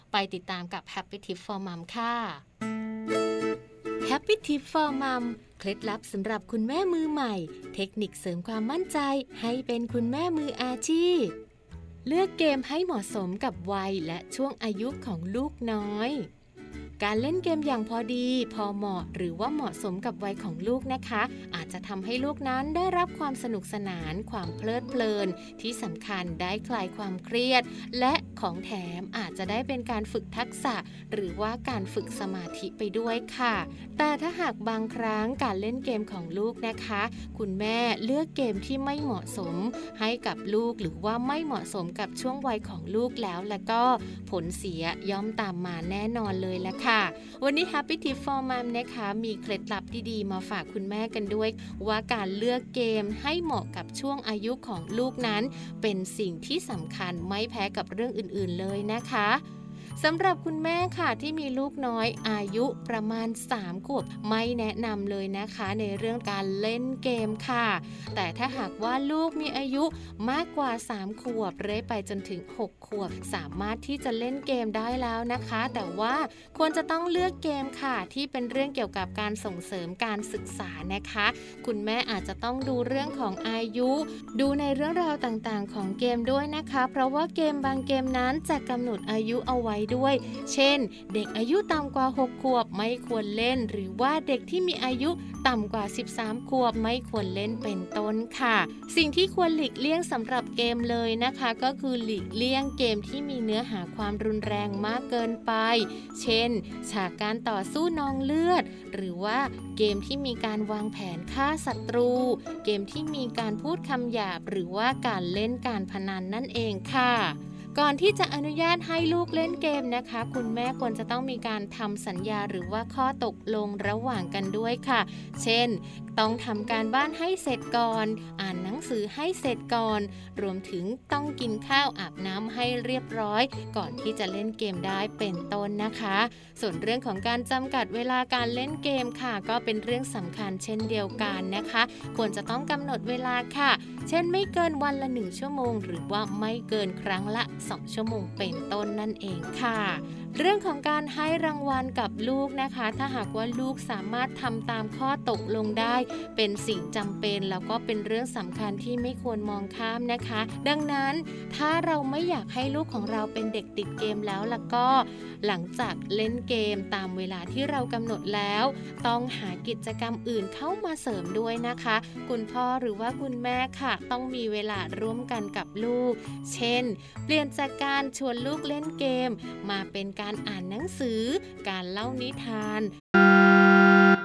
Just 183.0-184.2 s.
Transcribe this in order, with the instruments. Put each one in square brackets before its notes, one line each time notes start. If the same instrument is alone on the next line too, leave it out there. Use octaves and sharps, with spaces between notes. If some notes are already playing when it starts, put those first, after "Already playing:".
[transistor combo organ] G3 F4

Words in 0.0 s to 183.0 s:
ไปติดตามกับ Happy Tip for Mom ค่ะ Happy Tip for Mom เคล็ดลับสำหรับคุณแม่มือใหม่เทคนิคเสริมความมั่นใจให้เป็นคุณแม่มืออาชีพเลือกเกมให้เหมาะสมกับวัยและช่วงอายุของลูกน้อยการเล่นเกมอย่างพอดี พอเหมาะหรือว่าเหมาะสมกับวัยของลูกนะคะอาจจะทำให้ลูกนั้นได้รับความสนุกสนาน ความเพลิดเพลินที่สำคัญได้คลายความเครียดและของแถมอาจจะได้เป็นการฝึกทักษะหรือว่าการฝึกสมาธิไปด้วยค่ะแต่ถ้าหากบางครั้งการเล่นเกมของลูกนะคะคุณแม่เลือกเกมที่ไม่เหมาะสมให้กับลูกหรือว่าไม่เหมาะสมกับช่วงวัยของลูกแล้วแล้วก็ผลเสียย่อมตามมาแน่นอนเลยละค่ะ วันนี้ Happy Tip for Mom นะคะ มีเคล็ดลับดีๆ มาฝากคุณแม่กันด้วย ว่าการเลือกเกมให้เหมาะกับช่วงอายุของลูกนั้นเป็นสิ่งที่สำคัญไม่แพ้กับเรื่องอื่นๆเลยนะคะ สำหรับคุณแม่ค่ะที่มีลูกน้อยอายุประมาณ 3 ขวบไม่แนะนำเลยนะคะในเรื่องการเล่นเกมค่ะ แต่ถ้าหากว่าลูกมีอายุ มากกว่า 3 ขวบเรื่อยไปจนถึง 6 ขวบ สามารถที่จะเล่นเกมได้แล้วนะคะ แต่ว่า ควรจะต้องเลือกเกมค่ะที่เป็นเรื่องเกี่ยวกับการส่งเสริมการศึกษานะคะคุณแม่อาจจะต้องดูเรื่องของอายุดูในเรื่องราวต่างๆ ของเกมด้วยนะคะ เพราะว่าเกมบางเกมนั้นจะกำหนดอายุเอาไว้ด้วยเช่น เด็กอายุต่ำกว่า 6 ขวบไม่ควรเล่น หรือว่าเด็กที่มีอายุ ต่ำกว่า 13 ขวบไม่ควรเล่นเป็นต้นค่ะ สิ่งที่ควรหลีกเลี่ยงสำหรับเกมเลยนะคะ ก็คือหลีกเลี่ยงเกมที่มีเนื้อหาความรุนแรงมากเกินไปเช่นฉากการต่อสู้นองเลือดหรือว่าเกมที่มีการวางแผนฆ่าศัตรูเกมที่มีการพูดคำหยาบ หรือว่าการเล่นการพนันนั่นเองค่ะก่อนที่จะอนุญาตให้ลูกเล่นเกมนะคะ คุณแม่ควรจะต้องมีการทำสัญญาหรือว่าข้อตกลงระหว่างกันด้วยค่ะเช่นต้องทำการบ้านให้เสร็จก่อนอ่านหนังสือให้เสร็จก่อนรวมถึงต้องกินข้าวอาบน้ำให้เรียบร้อยก่อนที่จะเล่นเกมได้เป็นต้นนะคะส่วนเรื่องของการจำกัดเวลาการเล่นเกมค่ะ ก็เป็นเรื่องสำคัญเช่นเดียวกันนะคะควรจะต้องกำหนดเวลาค่ะ เช่น ไม่เกินวันละหนึ่งชั่วโมง หรือว่าไม่เกินครั้งละ2 ชั่วโมงเป็นต้นนั่นเองค่ะ เรื่องของการให้รางวัลกับลูกนะคะ ถ้าหากว่าลูกสามารถทำตามข้อตกลงได้เป็นสิ่งจำเป็นแล้วก็เป็นเรื่องสำคัญที่ไม่ควรมองข้ามนะคะ ดังนั้นถ้าเราไม่อยากให้ลูกของเราเป็นเด็กติดเกมแล้วล้วก็หลังจากเล่นเกมตามเวลาที่เรากำหนดแล้วต้องหากิจกรรมอื่นเข้ามาเสริมด้วยนะคะคุณพ่อหรือว่าคุณแม่ค่ะ ต้องมีเวลาร่วมกันกับลูกเช่นเปลี่ยนจากการชวนลูกเล่นเกมมาเป็นการการอ่านหนังสือการเล่านิทาน